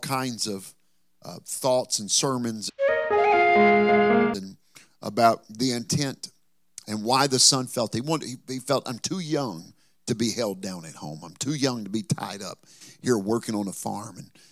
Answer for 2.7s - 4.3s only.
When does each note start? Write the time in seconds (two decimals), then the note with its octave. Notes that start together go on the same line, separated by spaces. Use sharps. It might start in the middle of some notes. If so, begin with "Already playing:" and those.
2.79 C#5
2.88 A#4 D#5
3.10 G#4 G#5
3.17 F5
3.25 G#5
3.33 F4 F5
3.55 G#3
3.89 G#3
4.10 A#3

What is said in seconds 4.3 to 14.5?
and about the intent and why the son felt he wanted he felt i'm too young to be held down at home i'm too young to be tied up here working on a farm and